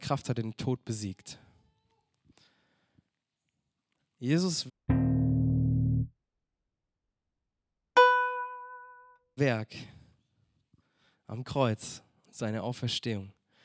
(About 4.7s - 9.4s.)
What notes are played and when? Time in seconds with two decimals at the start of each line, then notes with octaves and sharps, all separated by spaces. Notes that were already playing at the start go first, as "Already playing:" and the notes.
4.89 D#1 C4
7.97 B4